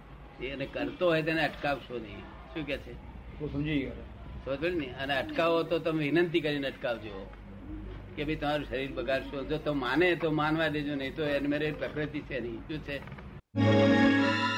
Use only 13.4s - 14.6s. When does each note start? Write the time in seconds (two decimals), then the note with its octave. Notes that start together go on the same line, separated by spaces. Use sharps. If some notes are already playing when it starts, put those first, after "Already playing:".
13.53 G#2 A#3 C#4 C#5 G#6 A#6
14.13 B5 E6 F6 A6 A#6